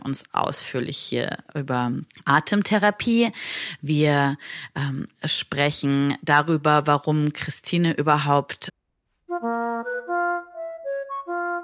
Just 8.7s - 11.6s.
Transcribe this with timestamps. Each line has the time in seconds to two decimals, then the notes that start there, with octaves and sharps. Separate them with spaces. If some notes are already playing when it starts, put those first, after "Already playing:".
9.29 F4
9.42 A#3
9.84 B4
10.07 F4
10.54 E5
10.84 C#5
11.09 C#6
11.26 F4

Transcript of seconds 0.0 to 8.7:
uns ausführlich hier über Atemtherapie. Wir ähm, sprechen darüber, warum Christine überhaupt